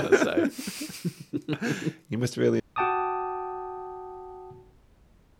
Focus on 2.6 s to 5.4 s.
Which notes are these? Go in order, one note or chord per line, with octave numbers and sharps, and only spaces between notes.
F#4 F#5 G5 A5 D6 D#6